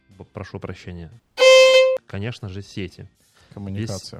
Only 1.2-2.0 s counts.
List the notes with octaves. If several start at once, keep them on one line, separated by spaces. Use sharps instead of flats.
C5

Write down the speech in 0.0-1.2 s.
прошу прощения.